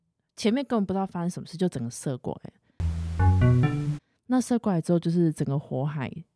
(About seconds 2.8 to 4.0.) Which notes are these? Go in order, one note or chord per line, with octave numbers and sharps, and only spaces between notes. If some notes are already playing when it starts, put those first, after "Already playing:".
Already playing: E2
F#2
B2
D3